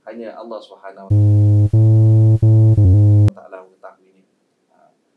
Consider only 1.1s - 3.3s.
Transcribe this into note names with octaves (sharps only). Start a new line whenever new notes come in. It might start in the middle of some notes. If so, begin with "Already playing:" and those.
Already playing: G#2
A2
A2
G#2
F#2
G#2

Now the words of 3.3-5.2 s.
Wa Taala mengetahui ini. Ha,